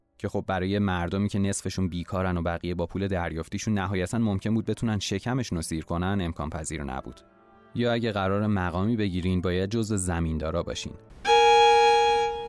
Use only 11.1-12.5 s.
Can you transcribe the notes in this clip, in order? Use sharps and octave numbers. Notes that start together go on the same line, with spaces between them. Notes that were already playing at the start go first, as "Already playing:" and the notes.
A#4 G#5